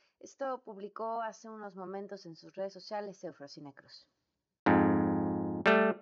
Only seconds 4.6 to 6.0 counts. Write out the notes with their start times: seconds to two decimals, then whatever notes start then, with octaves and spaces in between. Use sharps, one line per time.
4.66 F2 G#2
5.66 G3 A3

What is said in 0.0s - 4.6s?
Esto publicó hace unos momentos en sus redes sociales Eufrosina Cruz.